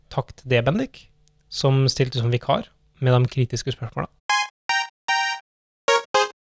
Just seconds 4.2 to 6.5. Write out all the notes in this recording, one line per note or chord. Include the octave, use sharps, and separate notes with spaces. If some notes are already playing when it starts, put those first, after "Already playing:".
G#5 C6
G5 A#5
G5 A#5
A#4 C#5
G#4 C5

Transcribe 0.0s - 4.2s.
Takk til det, Bendik, som stilte som vikar med de kritiske spørsmåla.